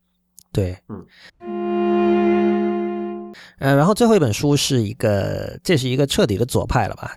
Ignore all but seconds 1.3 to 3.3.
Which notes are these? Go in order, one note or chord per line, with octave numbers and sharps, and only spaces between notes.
G#3 F4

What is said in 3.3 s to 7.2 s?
呃，然后最后一本书是一个，这是一个彻底的左派了吧？